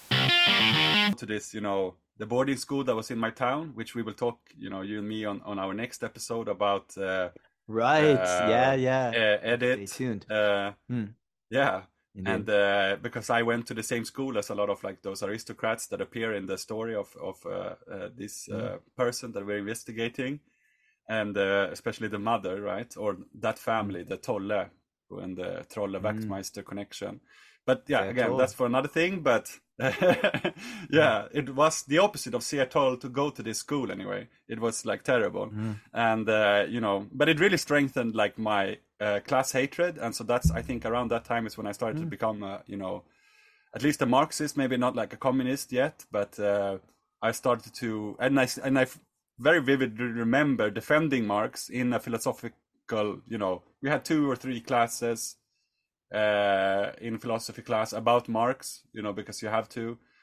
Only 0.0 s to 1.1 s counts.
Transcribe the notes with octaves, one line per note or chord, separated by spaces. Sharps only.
C2
F4
G3 A#3
A2
D#2 D#3
G#3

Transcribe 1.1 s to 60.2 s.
to this, you know, the boarding school that was in my town, which we will talk, you know, you and me on, on our next episode about uh, Right. Uh, yeah, uh, yeah. edit. Stay tuned. Uh, Hmm. Yeah, Indeed. and uh, because I went to the same school as a lot of like those aristocrats that appear in the story of of uh, uh, this uh, person that we're investigating, and uh, especially the mother, right, or that family, the Tolle, and the Trolle Wachtmeister connection. But yeah, Sehr again, that's for another thing. But yeah, it was the opposite of Seattle to go to this school anyway. It was like terrible, and uh, you know, but it really strengthened like my uh, class hatred, and so that's I think around that time is when I started to become, uh, you know, at least a Marxist, maybe not like a communist yet, but uh, I started to, and I and I very vividly remember defending Marx in a philosophical, you know, we had two or three classes uh, in philosophy class about Marx, you know, because you have to,